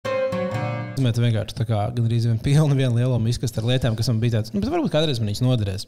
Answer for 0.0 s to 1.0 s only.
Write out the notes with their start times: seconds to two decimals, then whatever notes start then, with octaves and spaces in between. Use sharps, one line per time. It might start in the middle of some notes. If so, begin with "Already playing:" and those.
0.05 C4 C#4 C5
0.32 F#3
0.51 A#2 D3